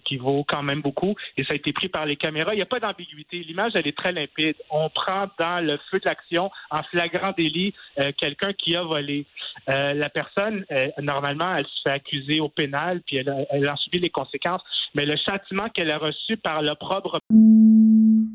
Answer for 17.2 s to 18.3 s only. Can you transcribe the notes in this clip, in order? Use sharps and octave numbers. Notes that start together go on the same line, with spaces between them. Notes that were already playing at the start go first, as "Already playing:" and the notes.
A3